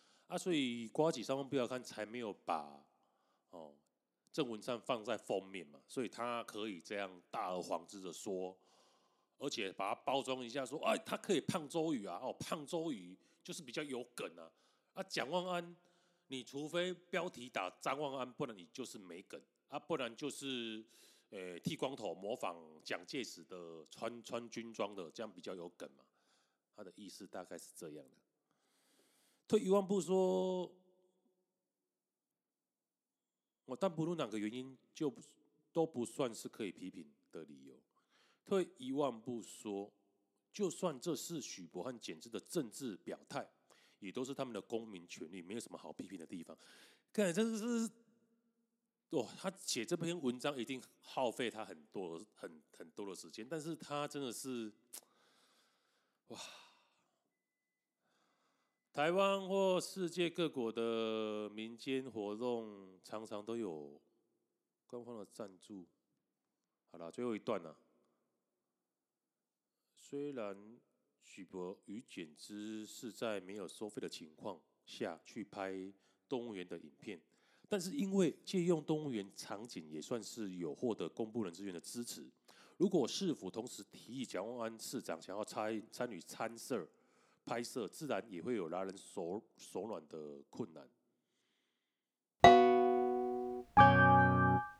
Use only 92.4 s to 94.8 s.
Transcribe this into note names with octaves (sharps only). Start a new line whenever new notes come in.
B3 F#4 F5
F#2 B2 C#5 G#5 D6 G6